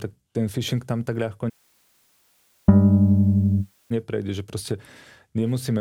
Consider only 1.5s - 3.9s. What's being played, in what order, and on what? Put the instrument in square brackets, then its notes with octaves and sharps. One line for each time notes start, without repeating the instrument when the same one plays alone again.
[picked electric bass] G2 G3 G#3